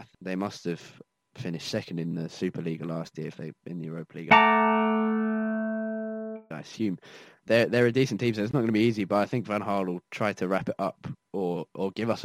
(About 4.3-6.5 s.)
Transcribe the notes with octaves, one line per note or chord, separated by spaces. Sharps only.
A3 F#5 A5 A#5 D6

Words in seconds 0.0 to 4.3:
they must have finished second in the Super League last year if they in the Europa League.